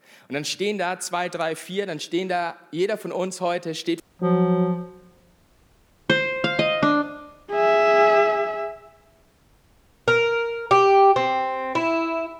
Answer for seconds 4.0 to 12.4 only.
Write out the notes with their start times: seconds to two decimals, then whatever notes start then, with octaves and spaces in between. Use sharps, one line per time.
4.22 F3 F#3
6.10 C5
6.44 F5
6.59 D#5
6.83 D4
7.51 G#4 E5
10.08 A#4
10.71 G4
11.16 C4
11.75 E4